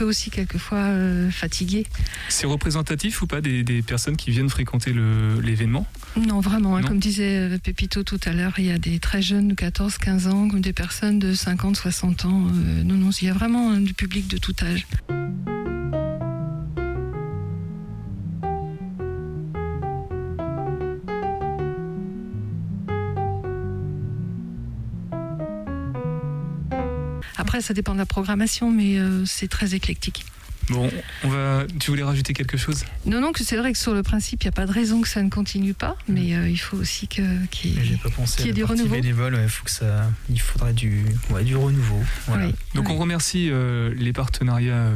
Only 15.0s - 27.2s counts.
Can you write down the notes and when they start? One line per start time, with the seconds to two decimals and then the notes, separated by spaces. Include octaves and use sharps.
15.09 C#3 F4
15.28 F#3
15.47 A#3 G#4
15.65 C#2 F4
15.84 C#3
15.93 D#4
16.02 F#3
16.21 C3 E4
16.40 D#3
16.58 C2
16.76 C2 F4
16.95 C3 F#4
17.13 D#3 G#4
17.32 G2
17.51 E3
17.70 G#3
17.88 A1
18.06 G2
18.25 E3
18.43 D#2 G4
18.62 D#3
18.80 F#3
18.99 F1 F#4
19.18 D#2
19.36 D#3
19.55 E2 G#4
19.73 C#3
19.82 G4
19.92 F1
20.11 F1 F#4
20.29 E2
20.39 E4
20.47 C#3
20.57 G4
20.66 D2 F#4
20.81 D3 F#4
21.03 F#3 G#4
21.22 E1 G4
21.40 D2 G4
21.59 D3 F#4
21.77 E3
21.96 G3
22.15 A#3
22.33 G#2
22.52 E3
22.70 G3
22.88 G2 G#4
23.07 D3
23.16 G4
23.26 G1
23.44 G1 F#4
23.63 G2
23.82 D3
24.00 A2
24.19 F3
24.37 A#3
24.56 B1
24.74 A2
24.93 F3
25.12 C3 E4
25.30 D#3
25.39 D#4
25.49 G#3
25.67 E2 C#4
25.86 C3
25.95 B3
26.04 D#3
26.23 D3
26.42 F3
26.60 D2
26.71 C4
26.79 D2 B3
26.97 D3